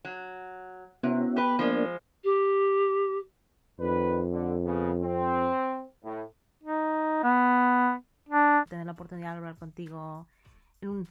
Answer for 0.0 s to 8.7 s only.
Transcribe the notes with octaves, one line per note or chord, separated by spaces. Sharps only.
F#3
C3 B3 C#4 E4 F#4
G4 B4
F3 G#3 A#3 D4
G4
F2 D#3 D4 B4
D3
C#3 B3
C4
A2
D#4
B3
D4